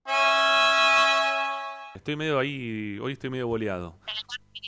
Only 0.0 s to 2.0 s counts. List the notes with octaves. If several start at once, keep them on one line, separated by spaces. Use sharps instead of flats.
C#4 E5 G#5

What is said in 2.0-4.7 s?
Estoy medio ahí, hoy estoy medio boleado.